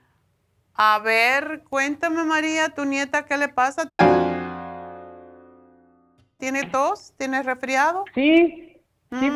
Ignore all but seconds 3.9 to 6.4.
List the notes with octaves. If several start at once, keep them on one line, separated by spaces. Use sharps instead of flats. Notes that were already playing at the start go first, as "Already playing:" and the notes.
F2 D4 F#4 F5 G5 G#5